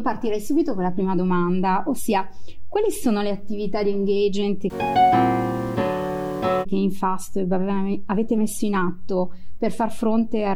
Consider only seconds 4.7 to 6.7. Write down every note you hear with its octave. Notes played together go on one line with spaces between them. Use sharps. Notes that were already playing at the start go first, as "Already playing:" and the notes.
Already playing: C#3 F#3 A#3
G#5
F#5
A#2 G3 C4 E4
D3 F#3 B3 D4
D3 F#3 B3 E5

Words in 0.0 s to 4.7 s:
partirei subito con la prima domanda, ossia quali sono le attività di engagement